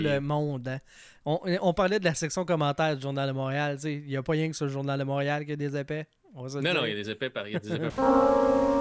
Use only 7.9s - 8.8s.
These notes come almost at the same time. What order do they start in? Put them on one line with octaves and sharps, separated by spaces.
C4 A#3 C#4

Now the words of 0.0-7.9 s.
le monde. Hein. On, parlait de la section commentaires du Journal de Montréal. Il n'y a pas rien que sur le Journal de Montréal qu'il y a des épais. non, non, il y a des épais, par... il y a des épais